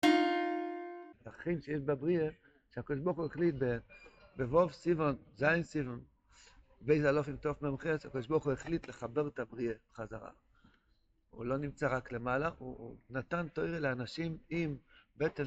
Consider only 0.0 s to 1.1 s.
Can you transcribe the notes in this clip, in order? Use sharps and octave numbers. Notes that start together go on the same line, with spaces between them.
D#4 F4